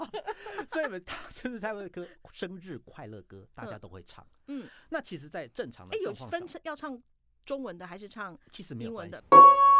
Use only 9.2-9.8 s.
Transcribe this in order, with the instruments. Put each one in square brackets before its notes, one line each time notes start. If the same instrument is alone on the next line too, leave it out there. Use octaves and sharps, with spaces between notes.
[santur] C#5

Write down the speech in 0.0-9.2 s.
所以你们生日快乐歌、生日快乐歌，大家都会唱。嗯，那其实，在正常的哎，有分下，要唱中文的还是唱其实没有英文的？